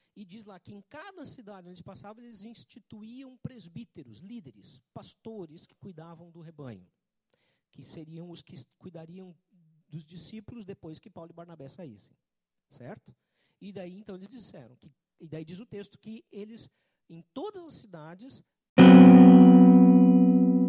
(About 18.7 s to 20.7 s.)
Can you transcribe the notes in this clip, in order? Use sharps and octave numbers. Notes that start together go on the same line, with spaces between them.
F#3 B3 C4